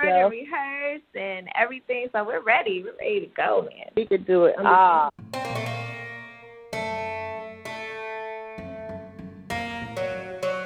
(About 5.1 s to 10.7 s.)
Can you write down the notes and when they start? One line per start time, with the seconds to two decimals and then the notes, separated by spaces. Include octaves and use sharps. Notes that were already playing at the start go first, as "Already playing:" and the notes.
5.18 A2
5.34 C4
5.45 A#2 A#3
5.55 A3
5.66 A#3
6.73 F#2 A3
7.65 A3
8.58 F2
8.89 F#2
9.19 F#2
9.50 F2 A#3
9.81 A2
9.97 F#3
10.11 F#2
10.43 F#3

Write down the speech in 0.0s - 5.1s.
studio. and rehearse and everything. So we're ready. We're ready to go, man. We could do it I'm ah.